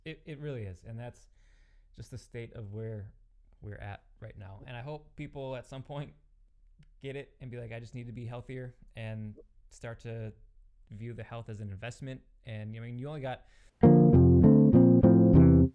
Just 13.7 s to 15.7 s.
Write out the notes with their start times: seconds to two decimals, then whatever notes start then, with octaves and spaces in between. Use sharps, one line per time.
13.83 D3 F3 A#3
14.13 F2 C3 F3
14.43 D3 A3 C4
14.73 A#2 F3 C4
15.03 A2 F3 C4
15.33 E2 C3 E3